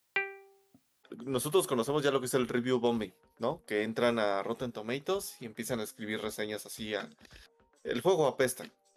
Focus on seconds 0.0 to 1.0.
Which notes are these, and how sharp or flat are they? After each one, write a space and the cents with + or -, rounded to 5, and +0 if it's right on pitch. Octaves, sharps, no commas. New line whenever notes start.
G4 +0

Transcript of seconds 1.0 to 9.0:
Nosotros conocemos ya lo que es el review bombing, ¿no? Que entran a Rotten Tomatoes y empiezan a escribir reseñas así. El juego apesta.